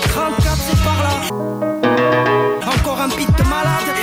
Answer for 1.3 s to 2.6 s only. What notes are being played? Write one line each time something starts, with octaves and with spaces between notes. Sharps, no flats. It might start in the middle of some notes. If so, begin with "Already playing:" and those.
Already playing: B2 G#3
D#4
D#4
A#2 B3
B2
D#4
B2
B2 G#4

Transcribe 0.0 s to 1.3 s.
34 c'est par là,